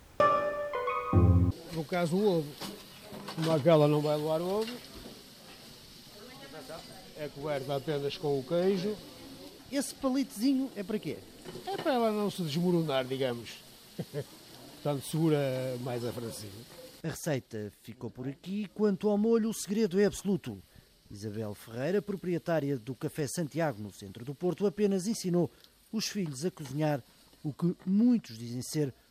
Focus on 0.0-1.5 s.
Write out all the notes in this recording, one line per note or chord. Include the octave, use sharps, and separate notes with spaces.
D5
B4 C6
C#6 D#6
F2 G#2 C4